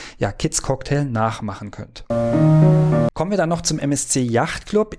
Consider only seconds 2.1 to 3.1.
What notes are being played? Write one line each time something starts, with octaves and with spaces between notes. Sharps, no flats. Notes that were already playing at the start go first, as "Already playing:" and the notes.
Already playing: A#2
D#3 D#4
F#3
A#2